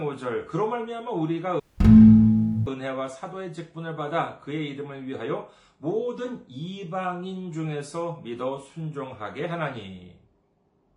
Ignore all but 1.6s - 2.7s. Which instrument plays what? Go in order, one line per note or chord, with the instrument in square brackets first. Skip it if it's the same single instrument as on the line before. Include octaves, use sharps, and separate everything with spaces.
[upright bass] A2 E3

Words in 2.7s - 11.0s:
은혜와 사도의 직분을 받아 그의 이름을 위하여 모든 이방인 중에서 믿어 순종하게 하나니